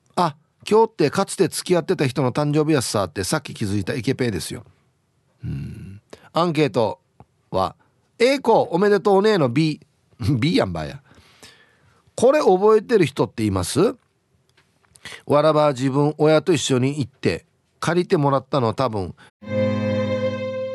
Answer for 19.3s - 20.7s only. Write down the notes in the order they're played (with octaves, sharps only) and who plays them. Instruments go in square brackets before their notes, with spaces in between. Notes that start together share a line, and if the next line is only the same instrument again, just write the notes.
[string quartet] G#2 B2 [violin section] C5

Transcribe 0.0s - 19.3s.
あ今日ってかつて付き合ってた人の誕生日やさってさっき気づいたイケペイですよ。うん。アンケートは A 子おめでとうねの B B やんばや。これ覚えてる人っています？わらば自分親と一緒に行って借りてもらったのは多分